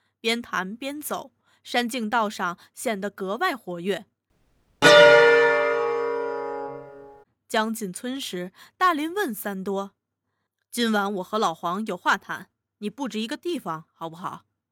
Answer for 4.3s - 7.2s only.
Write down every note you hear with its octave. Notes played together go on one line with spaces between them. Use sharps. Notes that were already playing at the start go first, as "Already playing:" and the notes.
C#3 A#4 D5